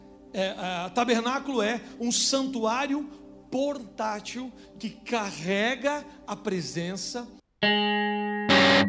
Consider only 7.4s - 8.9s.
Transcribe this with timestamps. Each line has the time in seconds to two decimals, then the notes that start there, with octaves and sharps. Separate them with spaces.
7.63 G#3
8.50 G2 C#4